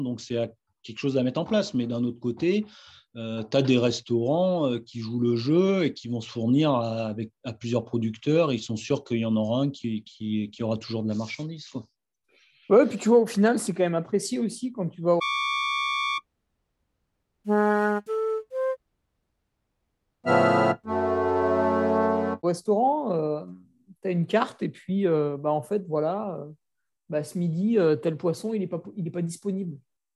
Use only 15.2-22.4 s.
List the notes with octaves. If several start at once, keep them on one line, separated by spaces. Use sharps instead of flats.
C#6 D6
G#3
A4
C5
A2 C#3 F3 B3 E5 F6
F#2 A3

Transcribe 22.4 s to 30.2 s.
restaurant. Euh, tu as une carte et puis, bah, en fait, voilà, bah, ce midi, tel poisson, il n'est pas, pas disponible.